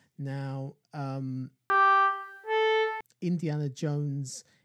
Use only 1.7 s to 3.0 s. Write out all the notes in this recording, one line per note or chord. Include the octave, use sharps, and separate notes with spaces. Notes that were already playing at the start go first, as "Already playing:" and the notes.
Already playing: G4
A4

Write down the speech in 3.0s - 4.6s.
Indiana Jones